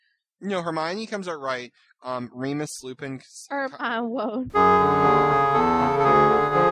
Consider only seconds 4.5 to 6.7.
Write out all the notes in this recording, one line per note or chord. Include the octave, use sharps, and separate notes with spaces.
F#2 G#4
D3
D#2
C#3
E2 A4
C#3
A4
D2 G#4
D3
F3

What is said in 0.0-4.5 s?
No, Hermione comes out right. Um, Remus Lupin. Or uh, whoa.